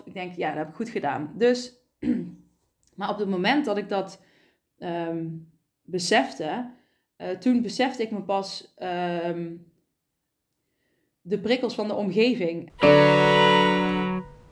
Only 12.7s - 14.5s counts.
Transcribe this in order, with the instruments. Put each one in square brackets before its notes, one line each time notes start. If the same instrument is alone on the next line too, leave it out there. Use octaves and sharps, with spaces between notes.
[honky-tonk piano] D3 [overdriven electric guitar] F#3 [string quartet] B4 A#5 B5 [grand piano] D5